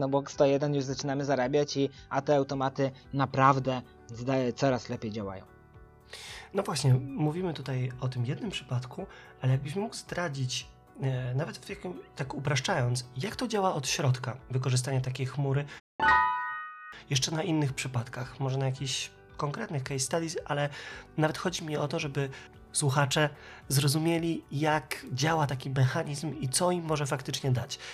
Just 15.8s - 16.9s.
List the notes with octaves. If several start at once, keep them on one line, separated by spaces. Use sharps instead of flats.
A5 B5 D#6 F#6 A#6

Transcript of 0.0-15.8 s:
No bo 101 już zaczynamy zarabiać, i, a te automaty naprawdę zdaje, coraz lepiej działają. No właśnie, mówimy tutaj o tym jednym przypadku, ale jakbyś mógł zdradzić, e, nawet w jakim, tak upraszczając, jak to działa od środka, wykorzystanie takiej chmury